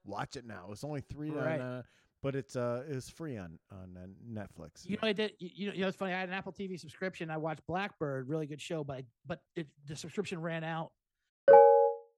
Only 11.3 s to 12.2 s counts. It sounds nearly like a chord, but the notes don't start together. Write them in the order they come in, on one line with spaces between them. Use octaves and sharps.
C#5 A#4 G#5